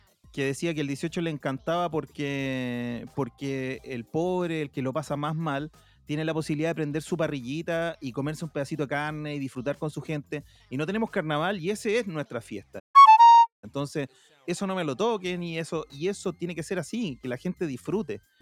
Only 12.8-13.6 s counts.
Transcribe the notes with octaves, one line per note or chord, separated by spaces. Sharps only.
C#6
A5
A#5